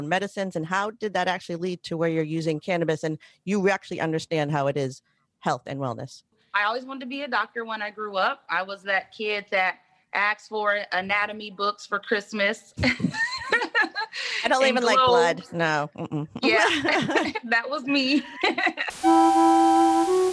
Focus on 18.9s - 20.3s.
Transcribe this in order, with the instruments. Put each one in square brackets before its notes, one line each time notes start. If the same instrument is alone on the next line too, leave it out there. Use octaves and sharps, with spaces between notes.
[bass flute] E4 [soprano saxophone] G5
[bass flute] E4
F#4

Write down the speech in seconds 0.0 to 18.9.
medicines, and how did that actually lead to where you're using cannabis and you actually understand how it is health and wellness? I always wanted to be a doctor when I grew up. I was that kid that asked for anatomy books for Christmas. I don't even like blood. No. Mm-mm. Yeah, that was me.